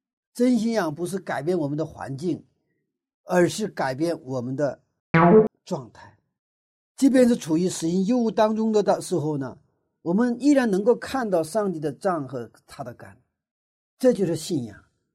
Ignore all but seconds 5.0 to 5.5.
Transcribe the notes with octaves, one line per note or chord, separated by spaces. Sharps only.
E3
F3
A3